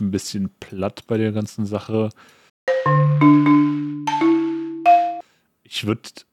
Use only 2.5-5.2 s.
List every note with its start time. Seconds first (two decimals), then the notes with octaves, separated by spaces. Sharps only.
2.68 C5
2.86 D3
3.21 D4
3.46 D4
4.07 A5
4.21 E4
4.86 F5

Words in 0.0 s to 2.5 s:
ein bisschen platt bei der ganzen Sache.